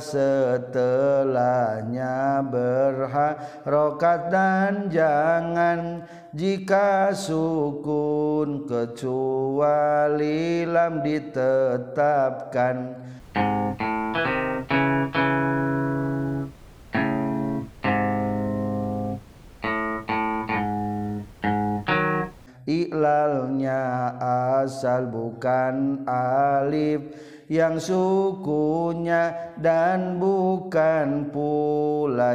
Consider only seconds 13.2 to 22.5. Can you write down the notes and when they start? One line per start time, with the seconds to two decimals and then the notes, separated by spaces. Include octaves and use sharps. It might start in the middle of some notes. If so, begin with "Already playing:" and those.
13.36 G#2 C3
13.80 A2
14.15 E3
14.25 C3 D#3
14.71 C#3 E3
15.15 C#3 E3
16.95 A2 C#3
17.84 G#2 C3
19.64 A2
20.09 A2
20.49 A2
20.54 G#2
21.44 G#2
21.88 D#3 F#3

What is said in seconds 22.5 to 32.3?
iklalnya asal bukan alif yang sukunya dan bukan pula